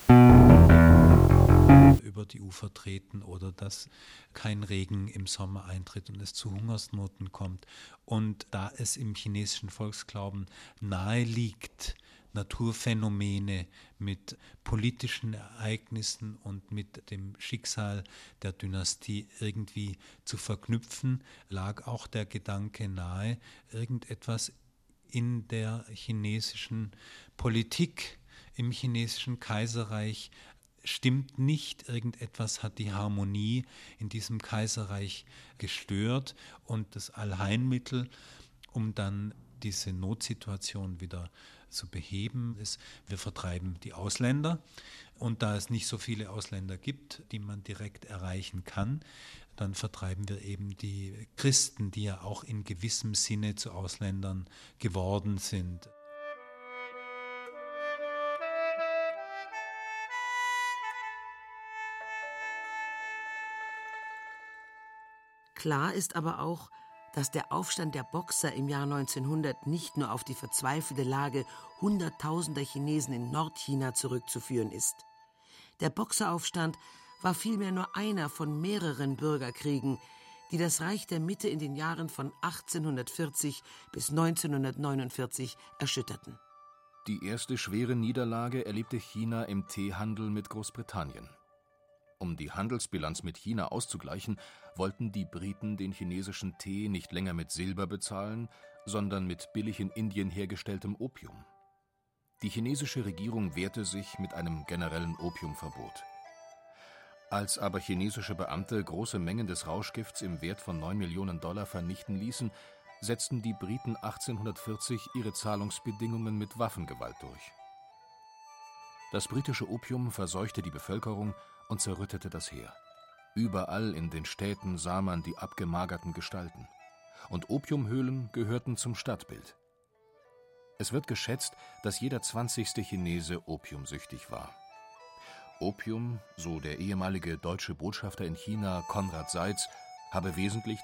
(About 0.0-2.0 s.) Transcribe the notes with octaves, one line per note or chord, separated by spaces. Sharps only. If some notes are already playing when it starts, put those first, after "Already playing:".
B2
F1
E2
E2
F1
F1
F1
F1
C#3